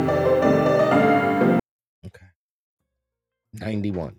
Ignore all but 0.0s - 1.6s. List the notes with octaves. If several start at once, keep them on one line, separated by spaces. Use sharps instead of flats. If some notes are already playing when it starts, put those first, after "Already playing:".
Already playing: F2 C3 D#3
D5
C5
C2 C3 D#3 A3 D5
D5
D#5
A1 G2 D3 A3 F5
C3 F3 A#3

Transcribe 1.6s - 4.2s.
Okay. 91.